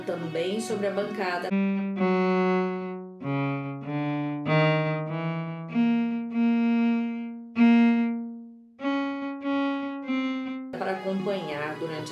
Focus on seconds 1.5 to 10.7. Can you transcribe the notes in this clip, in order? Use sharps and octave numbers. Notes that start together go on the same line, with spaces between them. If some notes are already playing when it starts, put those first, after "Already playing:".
Already playing: G3
F#3
C#3
D3
D#3
E3
A#3
A#3
A#3
C#4
C#4
C4